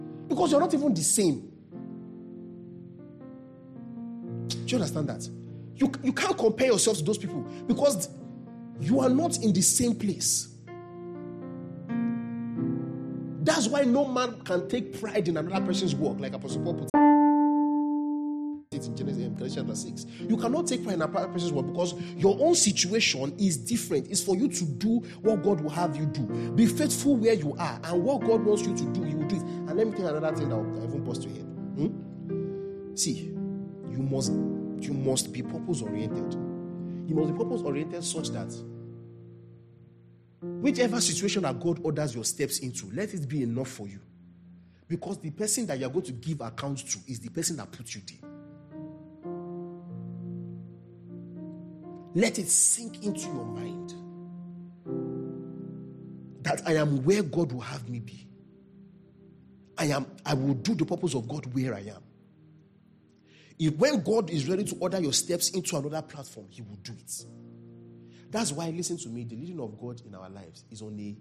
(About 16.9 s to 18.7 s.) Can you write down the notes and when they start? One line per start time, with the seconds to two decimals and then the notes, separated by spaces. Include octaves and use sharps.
16.94 D4 A5